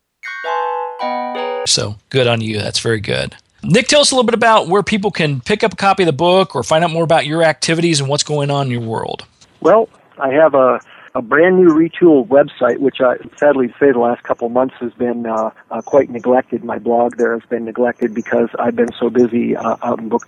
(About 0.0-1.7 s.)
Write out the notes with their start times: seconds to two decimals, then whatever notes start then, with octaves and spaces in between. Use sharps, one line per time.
0.23 C#6 F#6 G6 A#6 C7 C#7
0.44 B4 E5 G#5 A5 C6
0.99 B3 D#5 F#5 G5 B5
1.35 G#4 B4 C#5 G5 A#5